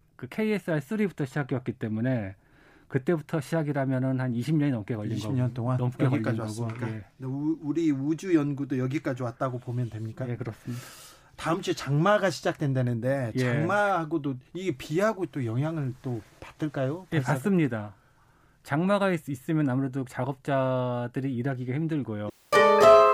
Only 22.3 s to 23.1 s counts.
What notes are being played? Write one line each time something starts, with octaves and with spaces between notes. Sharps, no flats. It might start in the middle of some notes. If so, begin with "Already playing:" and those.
G#3 A4 D5
G#4 C5 E5